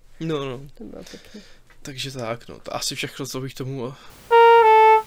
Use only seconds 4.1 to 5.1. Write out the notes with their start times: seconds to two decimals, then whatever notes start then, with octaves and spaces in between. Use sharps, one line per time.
4.31 A#4
4.63 A4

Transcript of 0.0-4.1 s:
No, no. To bylo pěkný. Takže tak, no, to asi všechno, co bych tomu